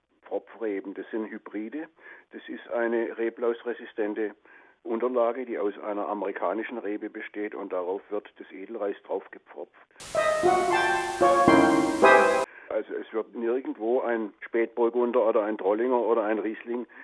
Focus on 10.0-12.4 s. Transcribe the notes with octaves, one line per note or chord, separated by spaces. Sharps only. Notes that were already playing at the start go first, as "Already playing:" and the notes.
D#5 E5
F4 F#4 F#5
G5 A5 C6
F4 C#5
C#4 D#4 E4 A#4 G5 C6
G4 B4 C5 E5 G#5 D#6